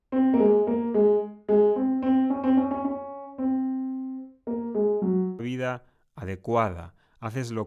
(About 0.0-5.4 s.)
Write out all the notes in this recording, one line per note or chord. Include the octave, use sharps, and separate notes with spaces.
C4
A#3
G#3
A#3
G#3
G#3
C4
C4
C#4
C4
C#4
C#4
C#4
C4
A#3
G#3
F#3